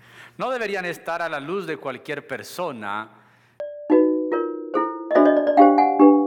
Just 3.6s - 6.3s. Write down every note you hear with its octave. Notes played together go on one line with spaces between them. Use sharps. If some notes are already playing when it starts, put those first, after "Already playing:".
Already playing: D5
D#4 F#4 B4
F4 A#4 C#5
E4 A4 C5
D#5
D4 F#4 A4 C5 D5 E5
C#5 D#5
D5
D5
D4 G4 C5 F5 G5
F#5 G#5
D4 G4 B4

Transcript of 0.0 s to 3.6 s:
No deberían estar a la luz de cualquier persona